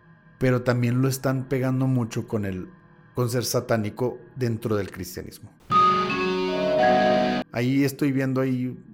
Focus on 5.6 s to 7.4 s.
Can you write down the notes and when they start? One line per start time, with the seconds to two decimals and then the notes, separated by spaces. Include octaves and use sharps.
5.72 F#3 G#3 D#6
6.10 F#3 C#4
6.49 D2 F#4 D#5
6.79 D#3 G3 B3 D#4 F#5 G#6